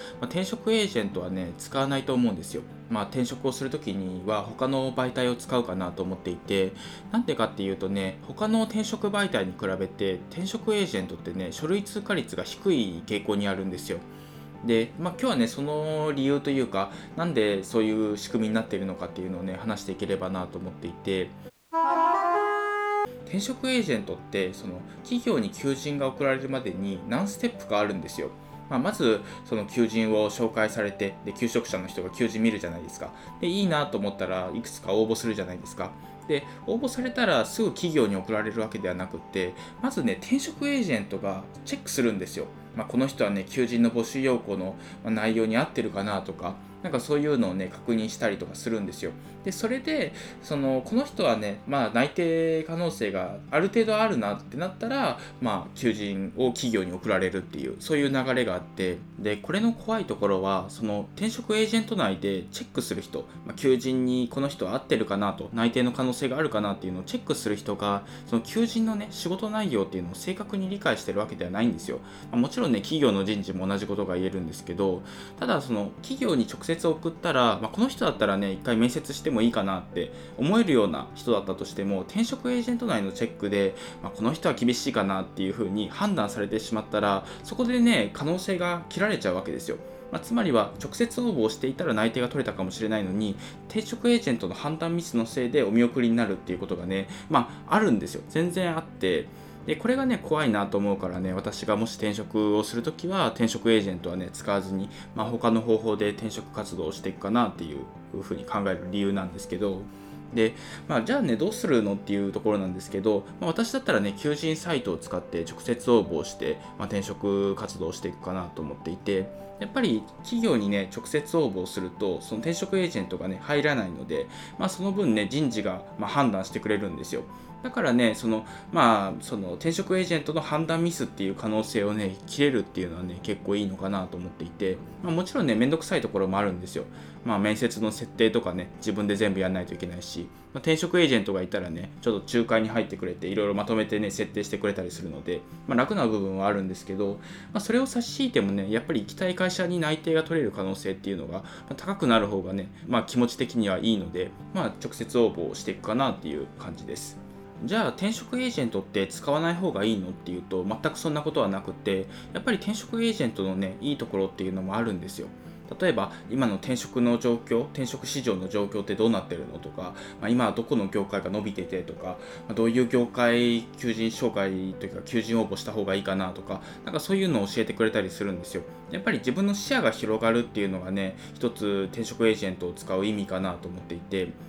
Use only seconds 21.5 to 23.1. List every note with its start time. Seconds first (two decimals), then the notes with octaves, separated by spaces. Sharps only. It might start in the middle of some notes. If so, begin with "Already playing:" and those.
21.73 E4
21.83 C#4
21.89 F4
21.94 E4
22.04 F4
22.13 G4
22.22 F4
22.34 G#4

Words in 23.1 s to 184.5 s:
転職エージェントってその企業に求人が送られるまでに何ステップかあるんですよ。まあ、まずその求人を紹介されてで求職者の人が求人見るじゃないですか。でいいなと思ったらいくつか応募するじゃないですか。で応募されたらすぐ企業に送られるわけではなくってまずね転職エージェントがチェックするんですよ。まあ、この人はね求人の募集要項の内容に合ってるかなとかなんかそういうのをね確認したりとかするんですよ。でそれでそのこの人はねまあ内定可能性がある程度あるなってなったらまあ求人を企業に送られるっていうそういう流れがあってでこれの怖いところはその転職エージェント内でチェックする人、まあ、求人にこの人は合ってるかなと内定の可能性があるかなっていうのをチェックする人がその求人のね仕事内容っていうのを正確に理解してるわけではないんですよ、まあ、もちろんね企業の人事も同じことが言えるんですけどただその企業に直接送ったら、まあ、この人だったらね一回面接してもいいかなって思えるような人だったとしても転職エージェント内のチェックで、まあ、この人は厳しいかなっていうふうに判断されてしまったらそこでね可能性が切られちゃうわけですよ。まあ、つまりは直接応募をしていたら内定が取れたかもしれないのに転職エージェントの判断ミスのせいでお見送りになるっていうことがねまああるんですよ全然あってでこれがね怖いなと思うからね私がもし転職をするときは転職エージェントはね使わずに、まあ、他の方法で転職活動をしていくかなっていうふうに考える理由なんですけどで、まあ、じゃあね、どうするのっていうところなんですけど、まあ、私だったらね、求人サイトを使って直接応募して、まあ、転職活動をしていくかなと思っていて、やっぱり企業にね、直接応募すると、その転職エージェントがね、入らないので、まあ、その分ね、人事がま判断してくれるんですよ。だからね、その、まあ、その転職エージェントの判断ミスっていう可能性をね、切れるっていうのはね、結構いいのかなと思っていて、まあ、もちろんね、めんどくさいところもあるんですよ。まあ、面接の設定とかね、自分で全部やらないといけないし、まあ、転職エージェントがいたらね、ちょっと仲介に入ってくれて、いろいろまとめてね、設定してくれたりするので、まあ、楽な部分はあるんですけど、まあ、それを差し引いてもね、やっぱり行きたい会社に内定が取れる可能性っていうのが、まあ、高くなる方がね、まあ、気持ち的にはいいので、まあ、直接応募していくかなっていう感じです。じゃあ転職エージェントって使わない方がいいのっていうと全くそんなことはなくてやっぱり転職エージェントのねいいところっていうのもあるんですよ。例えば今の転職の状況転職市場の状況ってどうなってるのとか、まあ、今はどこの業界が伸びててとか、まあ、どういう業界求人紹介というか求人応募した方がいいかなとかなんかそういうのを教えてくれたりするんですよ。やっぱり自分の視野が広がるっていうのがね一つ転職エージェントを使う意味かなと思っていて。